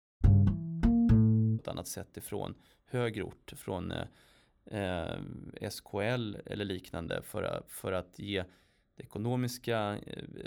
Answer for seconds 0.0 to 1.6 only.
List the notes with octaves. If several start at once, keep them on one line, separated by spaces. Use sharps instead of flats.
G2 C#3
E3
A#3
A2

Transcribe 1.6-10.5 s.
ett annat sätt ifrån högre ort, från eh, SKL eller liknande för, för att ge ekonomiska eh,